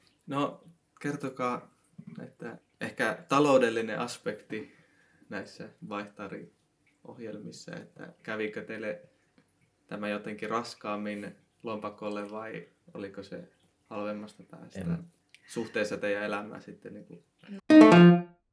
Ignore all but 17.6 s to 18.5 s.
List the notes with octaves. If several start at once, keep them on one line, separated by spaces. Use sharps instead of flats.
D#4
A3
F3